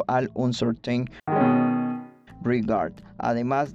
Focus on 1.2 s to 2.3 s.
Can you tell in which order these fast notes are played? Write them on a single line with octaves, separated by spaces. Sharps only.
D#3 G#3 C#4 B2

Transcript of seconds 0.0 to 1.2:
al Uncertain